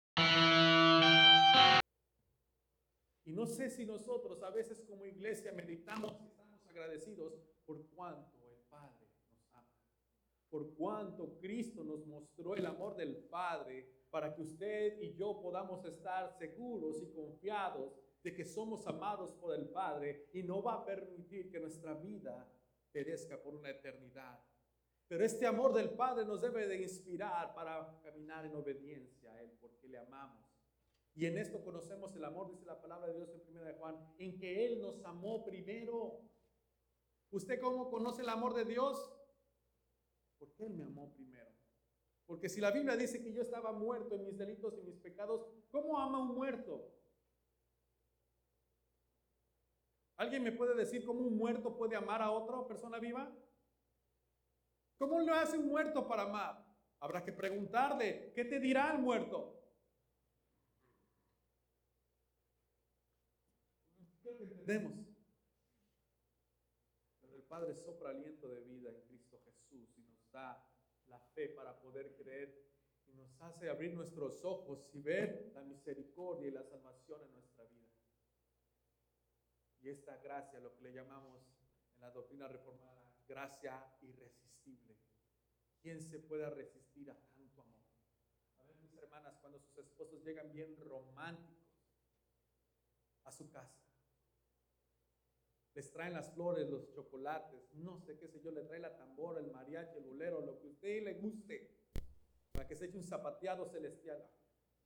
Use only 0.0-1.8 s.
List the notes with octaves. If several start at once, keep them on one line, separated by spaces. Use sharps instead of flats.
E3
G5
C4 F#4